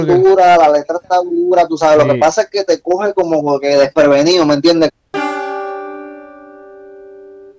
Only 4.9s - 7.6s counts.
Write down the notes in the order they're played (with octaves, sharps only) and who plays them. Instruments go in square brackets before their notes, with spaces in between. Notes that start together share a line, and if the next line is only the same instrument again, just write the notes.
[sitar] C#4 D4 G4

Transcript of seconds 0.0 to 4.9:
bien dura, la letra está dura, tú sabes. Lo que pasa es que te coge como que desprevenido, ¿me entiendes?